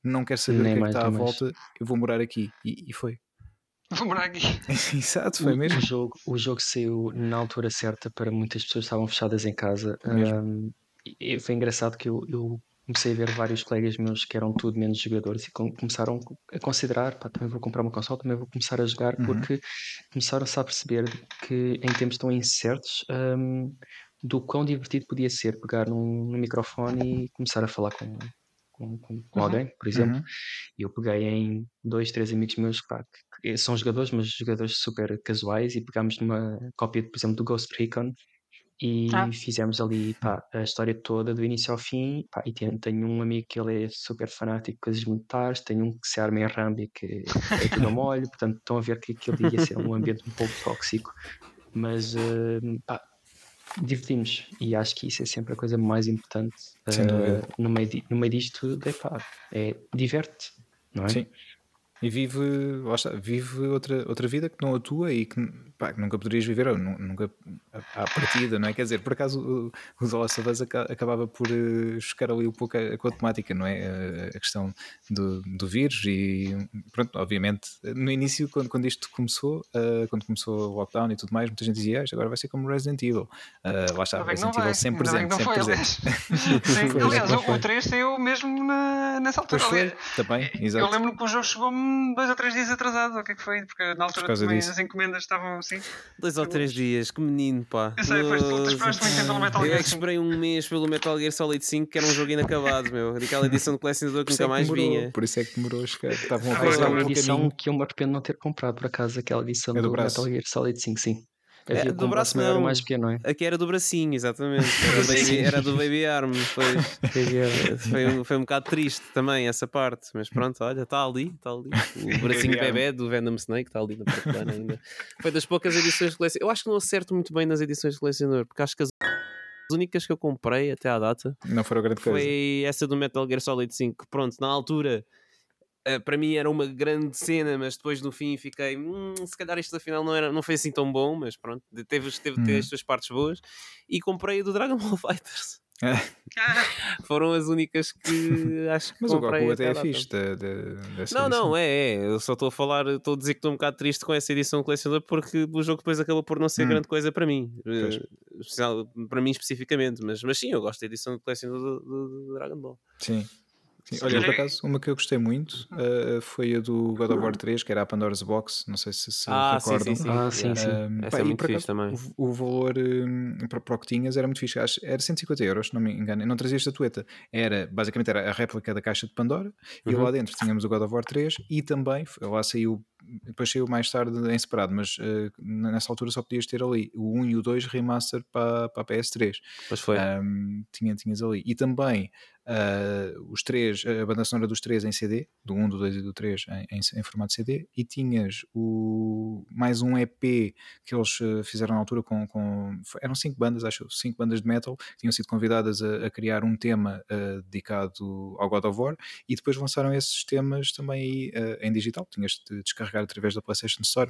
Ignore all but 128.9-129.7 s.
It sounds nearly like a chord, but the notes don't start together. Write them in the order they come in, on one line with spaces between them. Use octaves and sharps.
A#6 G#6 F#6